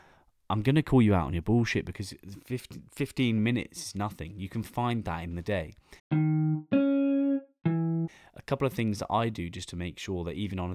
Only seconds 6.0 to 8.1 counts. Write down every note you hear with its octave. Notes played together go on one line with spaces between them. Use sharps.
D#3
C#4
E3